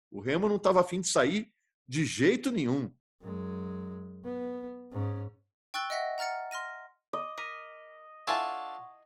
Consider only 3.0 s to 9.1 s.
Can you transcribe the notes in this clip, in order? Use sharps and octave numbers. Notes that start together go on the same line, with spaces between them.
F#2 G#3
B3
G#2 C#4
G5 C#6 E6 F#6 A6 G7
D#5 E5 F#5 A#6 B6
F#5 A#5 F6 A6 C#7
C6 F6 A#6 D#7
D#5 D6
A#4 D6 B6 D#7
D4 E4 F4 A4 F#5 G#5 A5 C#6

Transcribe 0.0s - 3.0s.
O Remo não estava afim de sair de jeito nenhum.